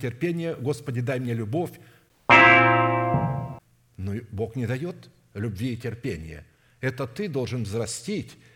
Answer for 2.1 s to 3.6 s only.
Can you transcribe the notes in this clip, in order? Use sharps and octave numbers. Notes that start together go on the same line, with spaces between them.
A#2 C4 E4 F5